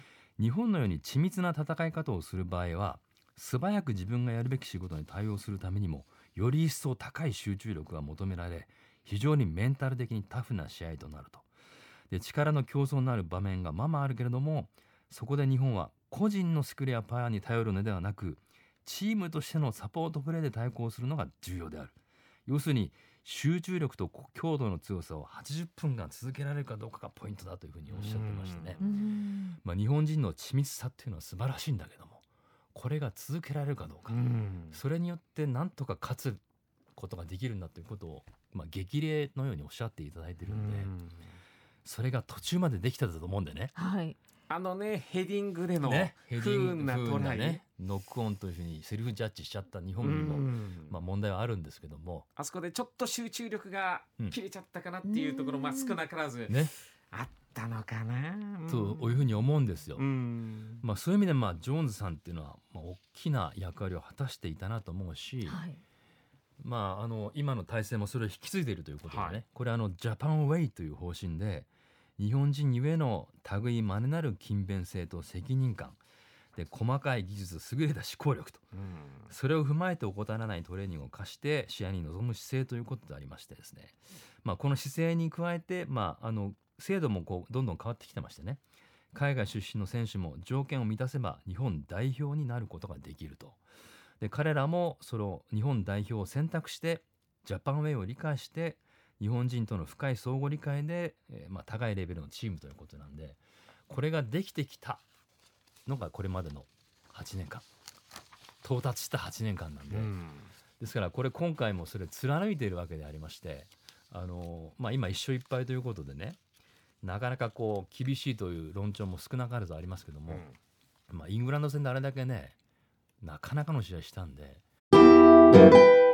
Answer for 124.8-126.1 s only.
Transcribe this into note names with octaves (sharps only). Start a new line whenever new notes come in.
E2 E4 G4
F#2 E3 G3 A#3
B4 G5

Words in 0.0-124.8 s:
日本のように緻密な戦い方をする場合は素早く自分がやるべき仕事に対応するためにもより一層高い集中力が求められ非常にメンタル的にタフな試合となると。で力の競争になる場面がままあるけれどもそこで日本は個人のスクリアパワーに頼るのではなくチームとしてのサポートプレーで対抗するのが重要である。要するに集中力と強度の強さを80分間続けられるかどうかがポイントだというふうにおっしゃってましたね。まあ、日本人の緻密さっていうのは素晴らしいんだけどもこれが続けられるかどうか、うん、それによってなんとか勝つことができるんだということを、まあ、激励のようにおっしゃっていただいてるんで、うん、それが途中までできたと思うんでね。はい。あのねヘディングでの、ね、不運なトライ、ね、ノックオンというふうにセルフジャッジしちゃった日本にも、まあ、問題はあるんですけども。あそこでちょっと集中力が切れちゃったかなっていうところ、まあ、少なからず、ね、あったのかな、というふうに思うんですよ。まあ、そういう意味で、まあ、ジョーンズさんっていうのは、まあ、大きな役割を果たしていたなと思うし、はい、まあ、あの今の体制もそれを引き継いでいるということでね、はい、これあのジャパンウェイという方針で日本人ゆえの類まれなる勤勉性と責任感で細かい技術優れた思考力と、うん、それを踏まえて怠らないトレーニングを課して試合に臨む姿勢ということでありましてですね、まあ、この姿勢に加えて、まあ、あの制度もこうどんどん変わってきてましてね。海外出身の選手も条件を満たせば日本代表になることができると。で彼らもその日本代表を選択してジャパンウェイを理解して日本人との深い相互理解で、えーまあ、高いレベルのチームということなんでこれができてきたのがこれまでの 8年間。到達した8年間なんで、うん。ですからこれ今回もそれ貫いているわけでありましてあの、まあ、今一勝一敗ということでねなかなかこう厳しいという論調も少なからずありますけども、まあ、イングランド戦であれだけねなかなかの試合したんで